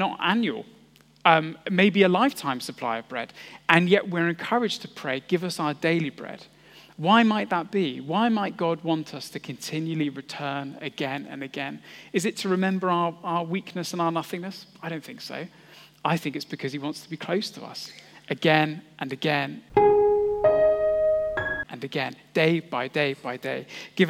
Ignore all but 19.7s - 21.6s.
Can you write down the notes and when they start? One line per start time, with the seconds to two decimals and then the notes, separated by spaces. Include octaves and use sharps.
19.77 G#4
20.44 D#5
21.37 G#6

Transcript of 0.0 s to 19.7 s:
not annual? Um, maybe a lifetime supply of bread. And yet we're encouraged to pray, give us our daily bread. Why might that be? Why might God want us to continually return again and again? Is it to remember our, our weakness and our nothingness? I don't think so. I think it's because He wants to be close to us again and again